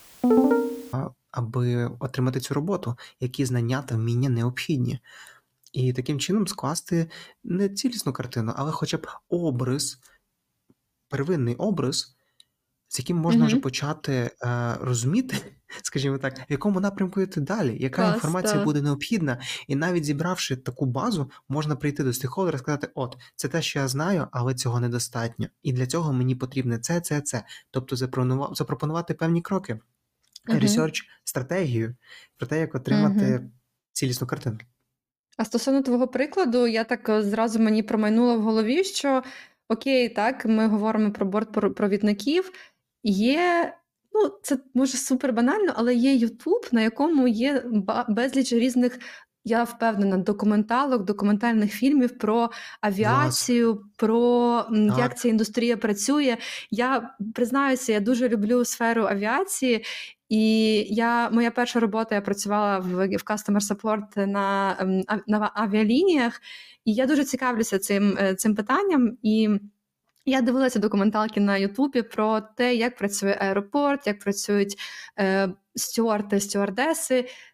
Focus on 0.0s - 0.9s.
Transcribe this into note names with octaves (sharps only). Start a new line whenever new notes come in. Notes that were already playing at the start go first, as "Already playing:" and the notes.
B3
A4
C4
D4
A#4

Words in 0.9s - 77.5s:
аби отримати цю роботу, які знання та вміння необхідні. І таким чином скласти не цілісну картину, але хоча б образ, первинний образ, з яким можна Мгм. вже почати е, розуміти, скажімо так, в якому напрямку йти далі, яка Клас, інформація так. буде необхідна. І навіть зібравши таку базу, можна прийти до стейкхолдера і сказати: от, це те, що я знаю, але цього недостатньо. І для цього мені потрібне це, це, це. Тобто запропонува- запропонувати певні кроки, research, стратегію про те, як отримати цілісну картину. А стосовно твого прикладу, я так е, зразу мені промайнуло в голові, що окей, так, ми говоримо про бортпровідників. Є, ну, це може супер банально, але є Ютуб, на якому є безліч різних. Я впевнена, документалок, документальних фільмів про авіацію, про м, Так. як ця індустрія працює. Я признаюся, я дуже люблю сферу авіації, і я, моя перша робота, я працювала в, в Customer Support на, на авіалініях, і я дуже цікавлюся цим, е, цим питанням. І я дивилася документалки на Ютубі про те, як працює аеропорт, як працюють е, стюарди, стюардеси,